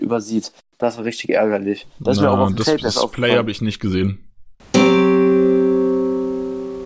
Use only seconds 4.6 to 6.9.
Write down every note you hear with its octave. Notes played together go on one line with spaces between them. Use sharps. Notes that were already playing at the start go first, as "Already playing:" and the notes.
F#3 C4 G4